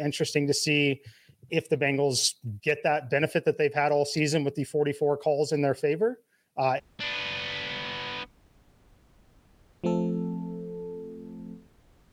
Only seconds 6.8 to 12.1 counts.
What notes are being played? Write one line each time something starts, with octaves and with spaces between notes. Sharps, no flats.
B3 D4
F3 A3 C4 A4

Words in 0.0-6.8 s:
interesting to see if the Bengals get that benefit that they've had all season with the 44 calls in their favor. Uh,